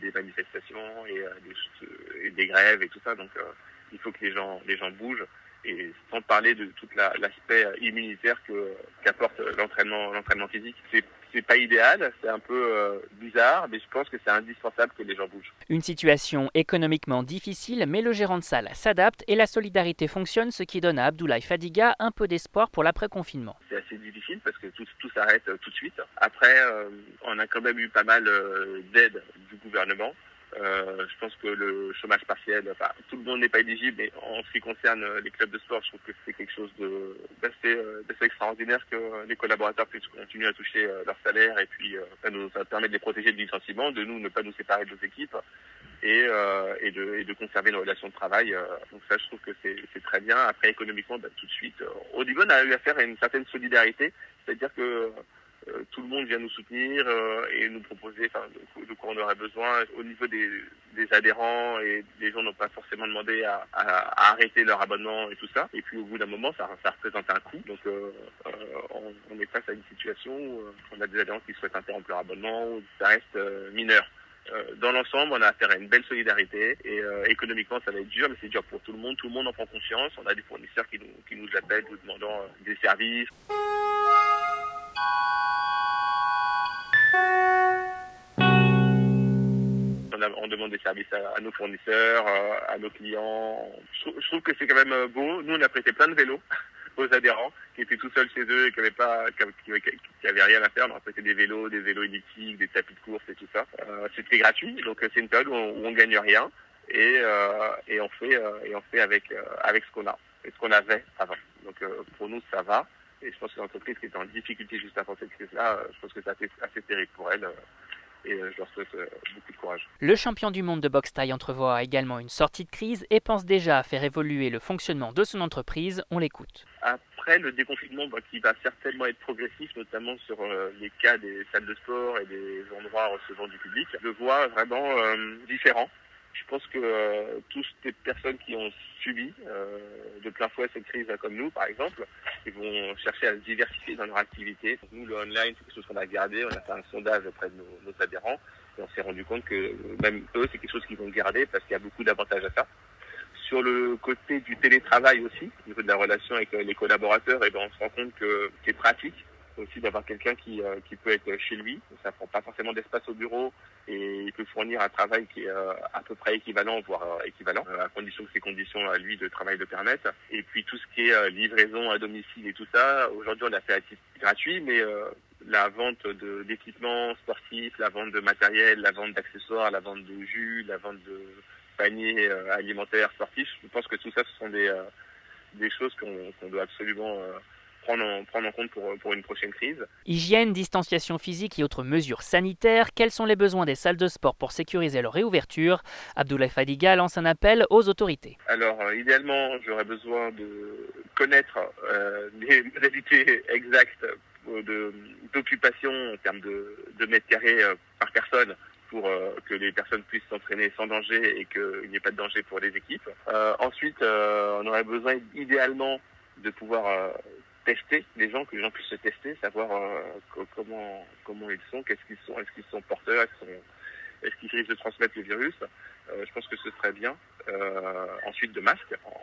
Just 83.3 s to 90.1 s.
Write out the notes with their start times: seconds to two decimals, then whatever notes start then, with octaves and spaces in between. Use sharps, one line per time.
83.50 G#4
84.05 F5 D#6
84.96 G#5 B5 C#6 F#6 G6
86.93 A6
87.14 F#4
88.38 C2 F#4